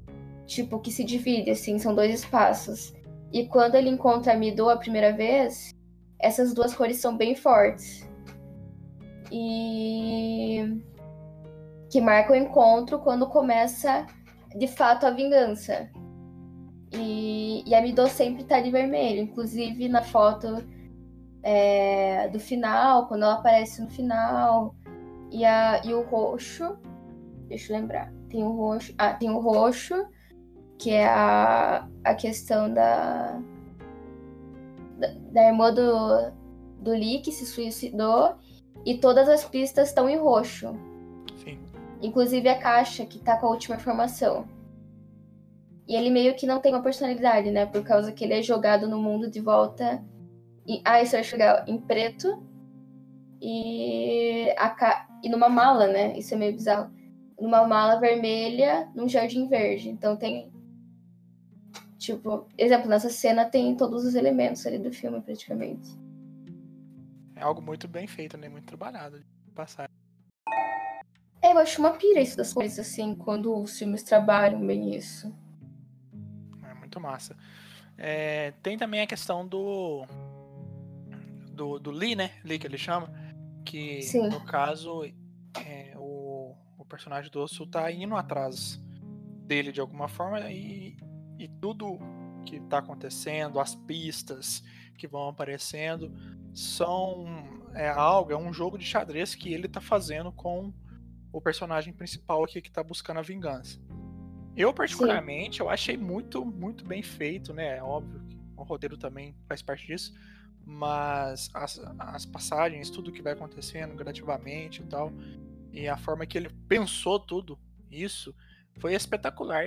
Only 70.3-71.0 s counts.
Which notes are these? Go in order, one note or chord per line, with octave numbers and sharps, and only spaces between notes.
A5
E5
G5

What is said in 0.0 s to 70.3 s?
Tipo, que se divide, assim, são dois espaços. E quando ele encontra a Mido a primeira vez, essas duas cores são bem fortes. E que marca o encontro quando começa de fato a vingança. E, e a Midô sempre tá de vermelho, inclusive na foto é, do final, quando ela aparece no final. E, a, e o roxo, deixa eu lembrar, tem o roxo, ah, tem o roxo, que é a, a questão da, da, da irmã do, do Lee que se suicidou, e todas as pistas estão em roxo. Sim. Inclusive a caixa que tá com a última informação. E ele meio que não tem uma personalidade, né? Por causa que ele é jogado no mundo de volta. Ah, isso eu acho legal. Em preto. E, a, e numa mala, né? Isso é meio bizarro. Numa mala vermelha, num jardim verde. Então tem. Tipo, exemplo, nessa cena tem todos os elementos ali do filme, praticamente. É algo muito bem feito, né? Muito trabalhado de passar.